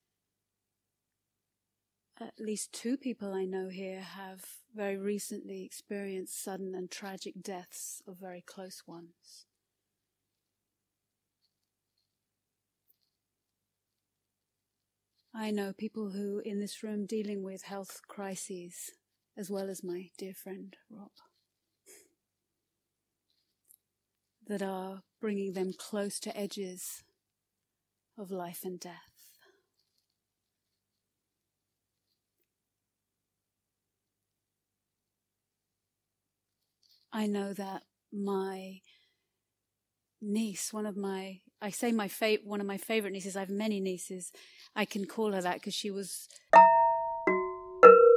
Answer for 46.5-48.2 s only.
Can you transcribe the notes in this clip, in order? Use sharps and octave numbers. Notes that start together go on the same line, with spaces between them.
E5 A#5
F#4
A#4 B4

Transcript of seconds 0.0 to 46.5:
at least two people I know here have very recently experienced sudden and tragic deaths of very close ones. I know people who in this room dealing with health crises, as well as my dear friend Rob, that are bringing them close to edges of life and death. I know that my niece, one of my, I say my one of my favorite nieces, I have many nieces. I can call her that because she was